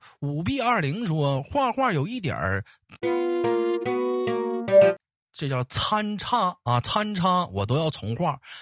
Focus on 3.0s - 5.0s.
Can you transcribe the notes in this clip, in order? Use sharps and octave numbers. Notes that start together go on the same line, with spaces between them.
B3 F4
A#3
F4
B3 F#4
A#3
G3 G4
F3 G4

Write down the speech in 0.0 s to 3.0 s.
五 B 二零说画画有一点儿，